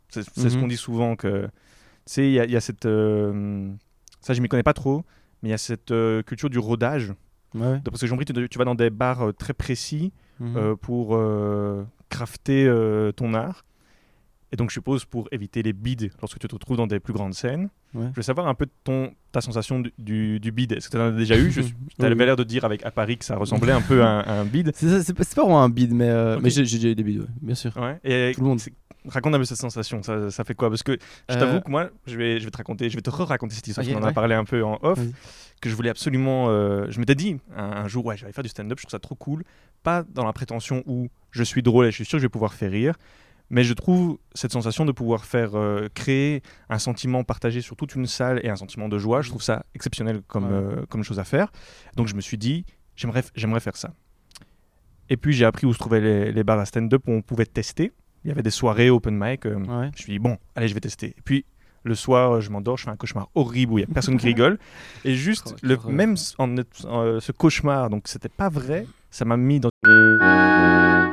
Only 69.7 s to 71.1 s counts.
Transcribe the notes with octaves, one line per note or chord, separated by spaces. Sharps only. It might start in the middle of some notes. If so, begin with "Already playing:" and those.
A2 F#6
F#2 D#4 F#4 G#5
F2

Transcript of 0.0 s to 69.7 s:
C'est ce Mhm. qu'on dit souvent. que Tu sais, il y, a- il y a cette. euh, ça, je m'y connais pas trop, mais il y a cette euh, culture du rodage. Ouais. Parce que j'ai compris, tu, tu vas dans des bars euh, très précis Mhm. euh, pour crafter ton art. Et donc, je suppose pour éviter les bides lorsque tu te retrouves dans des plus grandes scènes. Ouais. Je veux savoir un peu ton, ta sensation du, du, du bide. Est-ce que tu en as déjà eu? Tu avais oui. l'air de dire avec à Paris que ça ressemblait un peu à un, à un bide. C'est pas, vraiment un bide, mais, euh, mais j'ai déjà eu des bides, ouais, bien sûr. Ouais. Et Tout le monde. Raconte un peu cette sensation. Ça, ça fait quoi? Parce que je Euh, t'avoue que moi, je vais, je vais te raconter, je vais te re-raconter cette histoire. Ok, parce qu'on en a parlé un peu en off. Que je voulais absolument. euh, je m'étais dit un, un jour, ouais, j'allais faire du stand-up, je trouve ça trop cool. Pas dans la prétention où je suis drôle et je suis sûr que je vais pouvoir faire rire, mais je trouve cette sensation de pouvoir faire euh, créer un sentiment partagé sur toute une salle et un sentiment de joie, je trouve ça exceptionnel comme, Ouais. euh, comme chose à faire. Donc je me suis dit, j'aimerais, j'aimerais faire ça. Et puis j'ai appris où se trouvaient les, les bars à stand-up où on pouvait tester. Il y avait des soirées open mic. euh, Ouais. je me suis dit, bon, allez, je vais tester. Et puis, le soir, je m'endors, je fais un cauchemar horrible où il n'y a personne qui rigole. Et juste, le, même en, ce cauchemar, donc c'était pas vrai, ça m'a mis dans